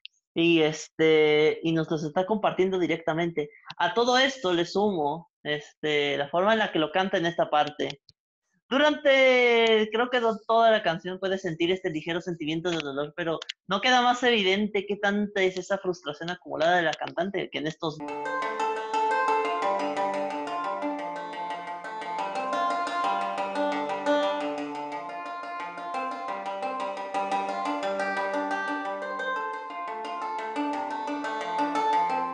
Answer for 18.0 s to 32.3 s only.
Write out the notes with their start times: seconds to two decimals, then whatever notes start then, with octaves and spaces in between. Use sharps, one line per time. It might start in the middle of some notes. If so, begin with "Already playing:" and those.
Already playing: D3
18.08 A4
18.25 C5
18.42 A3
18.60 A4
18.76 A3
18.94 A4
19.11 C5
19.28 A4
19.45 F4
19.62 G3
19.79 D3
19.97 G3
20.14 D3
20.30 D3
20.47 F4
20.64 G3
20.82 D4
20.99 F3
21.16 A3
21.33 F3
21.50 F3
21.67 F3
21.84 A3
22.01 F3
22.18 G3
22.35 C4
22.53 F4
22.70 F4
22.87 F4
23.04 G3
23.21 G3
23.38 G3
23.55 D4
23.72 D3
23.89 G3
24.06 D4
24.23 G3
24.40 D3
24.58 D3
24.75 D3
24.92 F3
25.09 F4
25.26 F4
25.43 F4
25.60 F3
25.77 F4
25.94 C4
26.11 F4
26.28 G3
26.46 G3
26.62 C4
26.80 G3
26.97 G3
27.14 G3
27.32 G3
27.49 F4
27.65 D4
27.83 G3
27.99 G4
28.17 G3
28.33 D4
28.51 G4
28.68 D4
28.85 G3
29.02 C5
29.19 C5
29.36 A4
29.53 C5
29.70 F4
29.88 A3
30.05 F4
30.22 A4
30.38 A3
30.56 D4
30.73 C3
30.90 A3
31.07 D4
31.24 A3
31.41 F3
31.58 D4
31.75 A4
31.93 F3
32.10 C4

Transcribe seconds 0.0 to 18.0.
y este y nos los está compartiendo directamente. A todo esto le sumo este la forma en la que lo canta en esta parte. Durante, creo que toda la canción puede sentir este ligero sentimiento de dolor, pero no queda más evidente qué tanta es esa frustración acumulada de la cantante que en estos